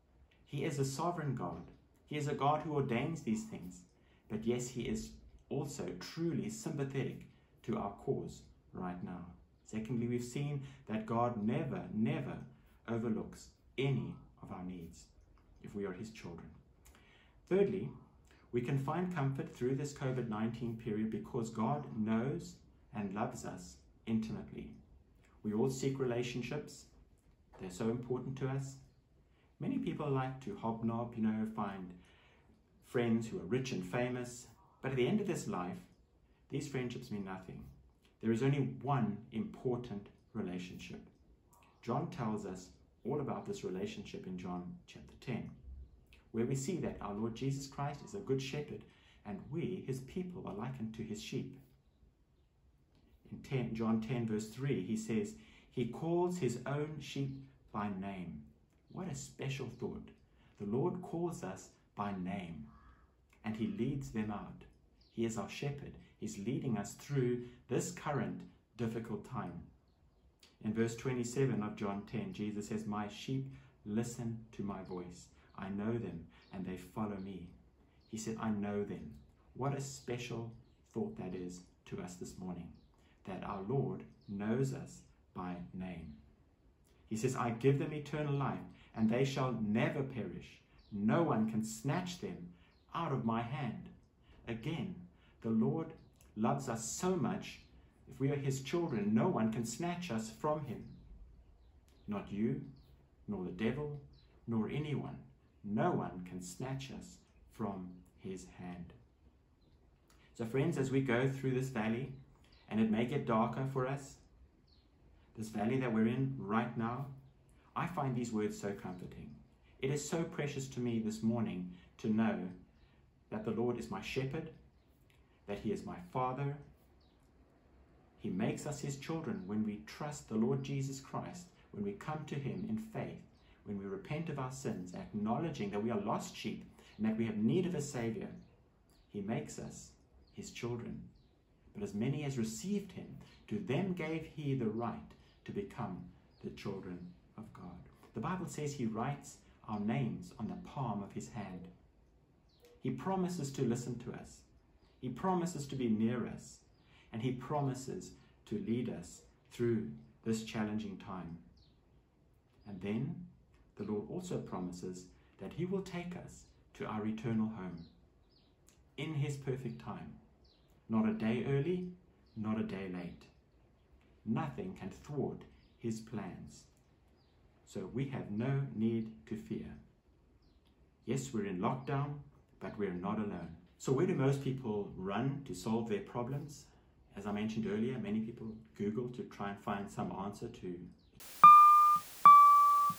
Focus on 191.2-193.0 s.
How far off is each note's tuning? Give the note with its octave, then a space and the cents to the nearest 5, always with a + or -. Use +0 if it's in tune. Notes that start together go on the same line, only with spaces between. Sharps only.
D6 +40
D6 -20